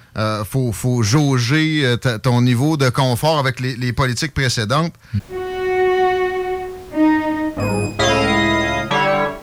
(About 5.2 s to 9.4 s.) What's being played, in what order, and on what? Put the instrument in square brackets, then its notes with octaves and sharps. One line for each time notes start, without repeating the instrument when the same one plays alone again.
[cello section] F#4
D#4
[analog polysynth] G1 G#2 D#7
C#2 A2 E4 D#5 F5 D#6
D3 G3 E4 C#5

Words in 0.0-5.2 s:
il faut, faut jauger euh, ton niveau de confort avec les, les politiques précédentes.